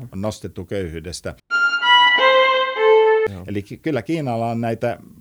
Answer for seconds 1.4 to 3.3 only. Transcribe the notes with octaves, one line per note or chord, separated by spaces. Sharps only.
F6
B5
C5
A4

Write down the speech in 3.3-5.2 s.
Joo. Eli kyllä Kiinalla on näitä